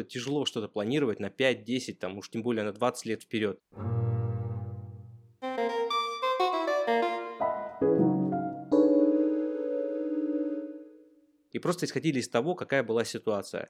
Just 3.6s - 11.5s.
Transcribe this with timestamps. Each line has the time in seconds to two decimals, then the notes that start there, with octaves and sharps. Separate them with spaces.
3.73 G2 A#2
5.43 C4
5.58 A#3
5.69 A#4
5.90 D6
6.23 C5
6.40 F#4
6.53 E4
6.67 D5
6.87 A#3
7.02 F4
7.40 D#5 E5 F#5 B5
7.81 E3 C#4 G#4 B4
7.97 C#3 F#3 D#4
8.32 F5
8.72 D4 D#4 G#4 A4 B4 C#5